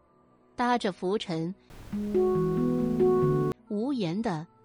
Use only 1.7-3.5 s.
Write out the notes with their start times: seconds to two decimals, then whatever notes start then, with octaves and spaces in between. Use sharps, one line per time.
1.93 G#3
2.15 F#4
2.35 E3
2.57 B3
2.79 A3
3.00 F#4
3.22 D3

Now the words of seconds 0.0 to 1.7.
搭着拂尘，